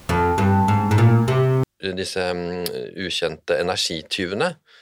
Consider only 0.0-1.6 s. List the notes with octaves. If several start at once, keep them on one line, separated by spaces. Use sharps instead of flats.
F2
G2
G#2
G#2
A#2
C3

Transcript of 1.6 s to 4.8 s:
disse um, ukjente energityvene.